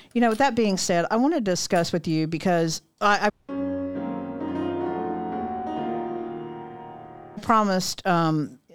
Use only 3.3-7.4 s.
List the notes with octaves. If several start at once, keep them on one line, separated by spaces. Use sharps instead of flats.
F#2 C#4
D#3 F#3 A#3 C4
F#2 D#4
F4
D#4
F4
D#4
F#4
F3 A3 F4
D#2 F#4
D#4
D#3 A#3 F4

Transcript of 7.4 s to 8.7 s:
promised. Um,